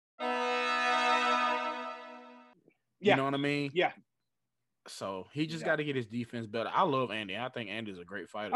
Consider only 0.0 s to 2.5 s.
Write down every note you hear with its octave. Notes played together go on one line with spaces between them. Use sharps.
B3 D#4 E5